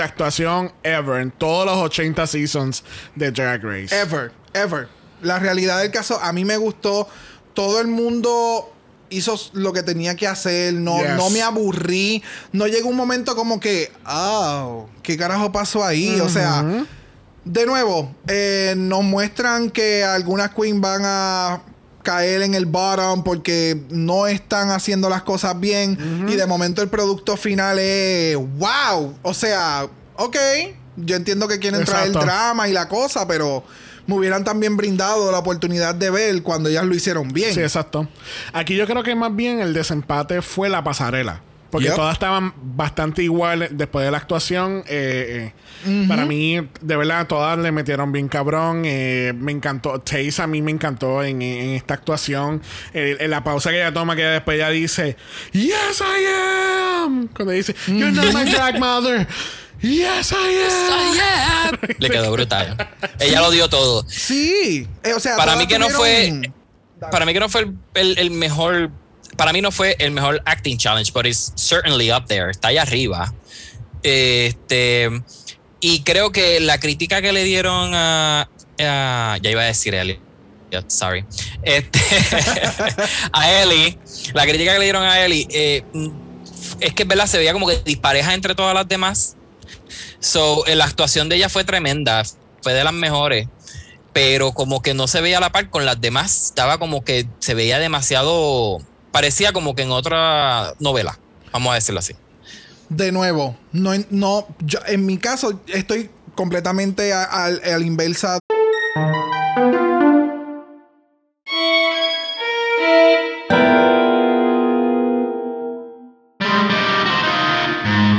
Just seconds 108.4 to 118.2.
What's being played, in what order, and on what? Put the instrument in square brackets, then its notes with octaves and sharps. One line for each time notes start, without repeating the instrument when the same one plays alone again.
[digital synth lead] A4
A#6
D#3
B5
G5
B3
F4
D4
[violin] E4 C#6
G#6
A#4
E4 A#4
[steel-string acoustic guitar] B3 [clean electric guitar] E4 B4 D5 [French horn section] F4 G#4 [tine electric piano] A#4 G5
[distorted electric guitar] G3 G#3
G3 D#4
F#4 C5
D#4 F4
G#2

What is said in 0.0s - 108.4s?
de actuación ever en todos los 80 seasons de Drag Race. Ever, ever. La realidad del caso, a mí me gustó. Todo el mundo hizo lo que tenía que hacer. No, Yes. no me aburrí. No llegó un momento como que, oh, ¿qué carajo pasó ahí? O sea, de nuevo, eh, nos muestran que algunas queens van a caer en el bottom porque no están haciendo las cosas bien y de momento el producto final es wow. O sea, ok, yo entiendo que quieren traer Exacto. drama y la cosa, pero me hubieran también brindado la oportunidad de ver cuando ellas lo hicieron bien. Sí, exacto. Aquí yo creo que más bien el desempate fue la pasarela. Porque Yep. todas estaban bastante iguales después de la actuación. eh, eh, Para mí, de verdad, todas le metieron bien cabrón. eh, me encantó. Taze a mí me encantó en, en esta actuación. Eh, en la pausa que ella toma, que ella después ella dice, Yes, I am. Cuando dice, You're not my drag mother. Yes, I am. Le quedó brutal. Ella lo dio todo. Sí. Eh, o sea, Para mí que no fue. Para mí que no fue el, el- el mejor. Para mí no fue el mejor acting challenge, but it's certainly up there. Está allá arriba. Este. Y creo que la crítica que le dieron a. ya iba a decir Ellie. Sorry. Este, a Ellie. La crítica que le dieron a Ellie. eh, es que verdad se veía como que dispareja entre todas las demás. So, eh, la actuación de ella fue tremenda. Fue de las mejores pero como que no se veía la par con las demás, estaba como que se veía demasiado, parecía como que en otra novela, vamos a decirlo así. De nuevo, no, no yo- en mi caso estoy completamente a, a- a la inversa